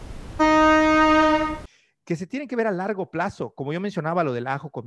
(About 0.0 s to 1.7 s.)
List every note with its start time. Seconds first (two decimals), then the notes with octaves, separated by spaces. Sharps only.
0.40 D#4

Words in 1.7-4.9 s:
que se tienen que ver a largo plazo, como yo mencionaba lo del ajo con